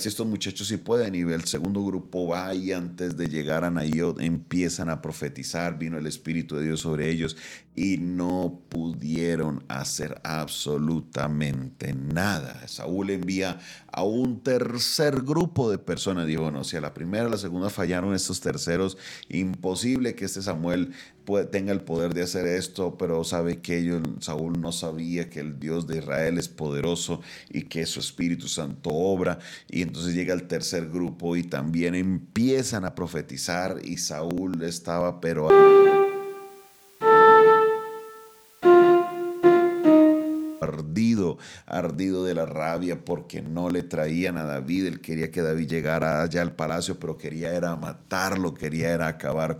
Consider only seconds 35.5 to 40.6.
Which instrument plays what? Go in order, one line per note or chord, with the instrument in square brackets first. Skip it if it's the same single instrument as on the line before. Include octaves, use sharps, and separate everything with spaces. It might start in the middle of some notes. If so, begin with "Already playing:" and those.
Already playing: [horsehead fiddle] G4
A4
F4
F4
D#4